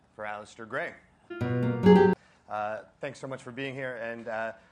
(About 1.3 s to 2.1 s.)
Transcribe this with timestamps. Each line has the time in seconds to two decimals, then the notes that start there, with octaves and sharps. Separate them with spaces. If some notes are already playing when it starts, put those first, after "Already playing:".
Already playing: F4
1.41 B2
1.63 A#3
1.83 F#3 G#4
1.96 G4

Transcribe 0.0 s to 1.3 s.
for Alasdair Gray.